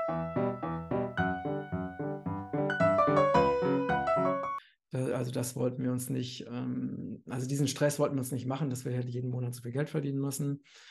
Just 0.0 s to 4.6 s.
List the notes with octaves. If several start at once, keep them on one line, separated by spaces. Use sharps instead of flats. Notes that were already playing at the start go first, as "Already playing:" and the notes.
Already playing: E5 E6
E2
B2 G3
E2
B2 G3
F#2 F#5 F#6
D3 G3
F#2
D3 G3
G2
D3 G3
F#6
G2 E5 E6
D5 D6
D3 G3
C#5 C#6
C#2 B4 B5
C#3 F#3
C#2 F#5 F#6
E5 E6
C#3 F#3
C#5 C#6
C#6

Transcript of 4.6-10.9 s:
Also das wollten wir uns nicht, ähm, also diesen Stress wollten wir uns nicht machen, dass wir halt jeden Monat so viel Geld verdienen müssen,